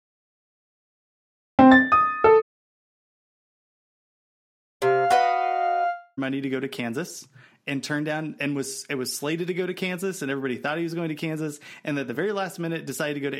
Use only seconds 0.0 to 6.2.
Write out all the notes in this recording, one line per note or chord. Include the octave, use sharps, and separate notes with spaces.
C4
A6
D#6
A4
C3 F5
F#4 B4 D#5